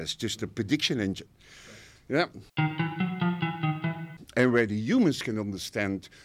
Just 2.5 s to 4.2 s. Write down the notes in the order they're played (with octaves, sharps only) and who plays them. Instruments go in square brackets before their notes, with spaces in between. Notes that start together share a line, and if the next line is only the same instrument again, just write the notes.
[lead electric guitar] D#3
E3
F#3
F3
E3
D#3
E3